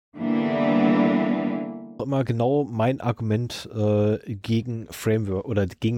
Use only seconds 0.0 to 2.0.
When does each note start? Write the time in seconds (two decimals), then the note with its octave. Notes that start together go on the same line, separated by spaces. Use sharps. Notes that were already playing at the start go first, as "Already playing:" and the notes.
0.17 D3 E3 G3 A#3 B3 D4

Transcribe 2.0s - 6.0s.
immer genau mein Argument äh, gegen Framework oder gegen